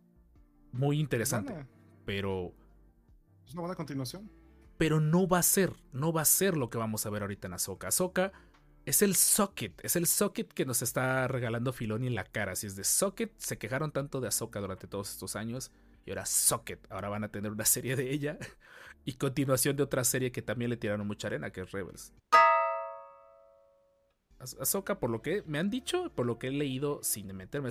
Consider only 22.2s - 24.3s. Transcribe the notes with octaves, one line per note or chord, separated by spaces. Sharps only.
C#5 E5 A#5 D#6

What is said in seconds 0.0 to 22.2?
muy interesante, Buena. pero Es una buena continuación. Pero no va a ser, no va a ser lo que vamos a ver ahorita en Ahsoka. Ahsoka es el socket, es el socket que nos está regalando Filoni en la cara. Si es de socket, se quejaron tanto de Ahsoka durante todos estos años y ahora socket, ahora van a tener una serie de ella y continuación de otra serie que también le tiraron mucha arena, que es Rebels.